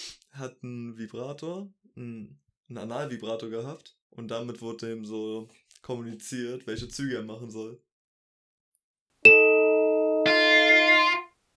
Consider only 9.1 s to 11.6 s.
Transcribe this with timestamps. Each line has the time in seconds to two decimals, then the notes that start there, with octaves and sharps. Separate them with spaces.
9.25 D#4 A4 E7
10.26 F4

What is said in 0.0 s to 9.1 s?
hat einen Vibrator, einen, einen Analvibrator gehabt. Und damit wurde ihm so kommuniziert, welche Züge er machen soll.